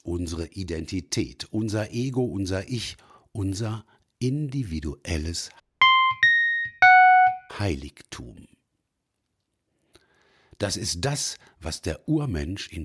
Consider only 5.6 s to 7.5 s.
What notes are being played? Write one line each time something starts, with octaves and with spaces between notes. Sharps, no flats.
C6
A#6
F#5